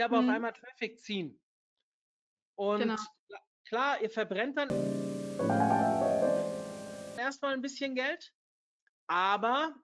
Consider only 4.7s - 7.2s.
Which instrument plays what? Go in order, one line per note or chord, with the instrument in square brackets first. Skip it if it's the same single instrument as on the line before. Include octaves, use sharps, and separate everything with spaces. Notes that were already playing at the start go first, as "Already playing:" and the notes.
Already playing: [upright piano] C#3 E3 G3 A#3 D#4 C5 D5
A2 F3 G#3 C#4 B4 C#5
F5 G5
F#5 G#5
G5 A5
E5 F#5
C#5 D#5
E3 G#3 C4 C5 D5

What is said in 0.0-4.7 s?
aber mhm. auf einmal Traffic ziehen. Und genau. klar, ihr verbrennt dann